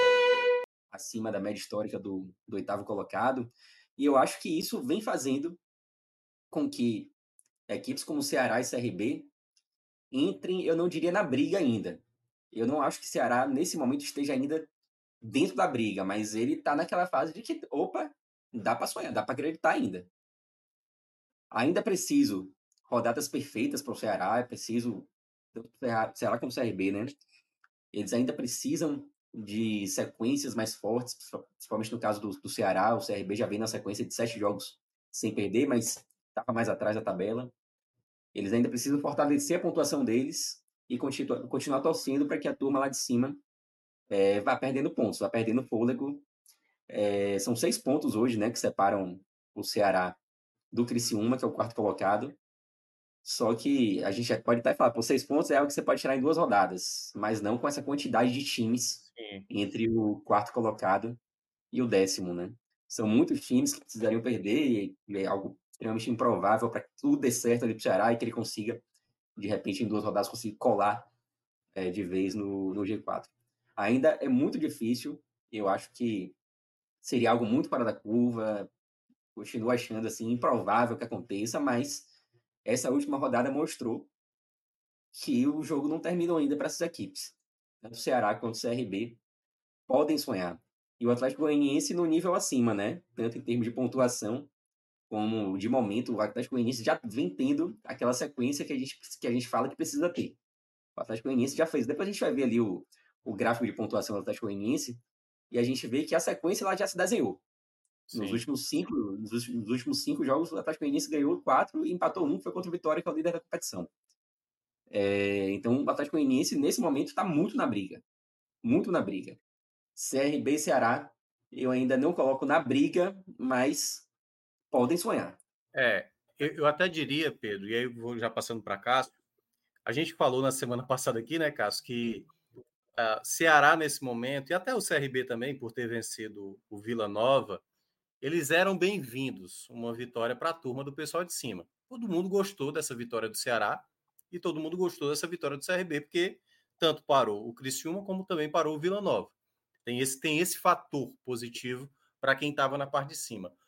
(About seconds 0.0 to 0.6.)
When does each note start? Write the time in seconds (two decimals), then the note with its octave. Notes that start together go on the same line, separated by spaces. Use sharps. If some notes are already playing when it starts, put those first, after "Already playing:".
Already playing: B4